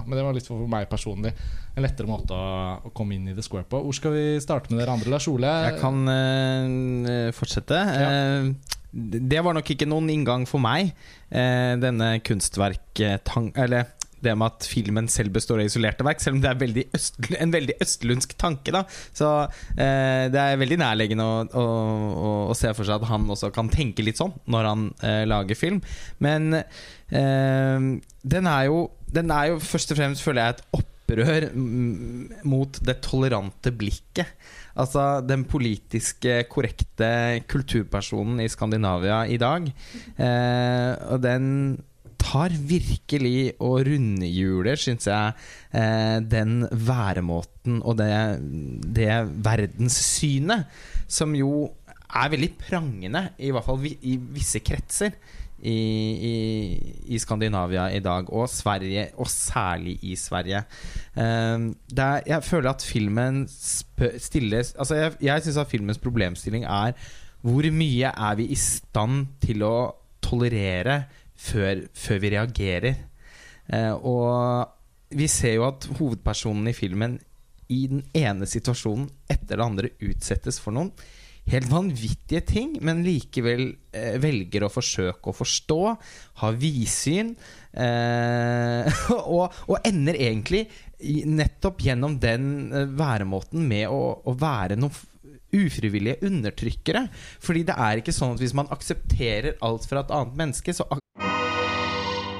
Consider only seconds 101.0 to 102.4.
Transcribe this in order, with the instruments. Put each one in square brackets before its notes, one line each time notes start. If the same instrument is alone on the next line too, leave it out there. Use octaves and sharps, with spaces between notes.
[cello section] E2 G2 [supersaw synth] B4 A#5 C6 [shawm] D#5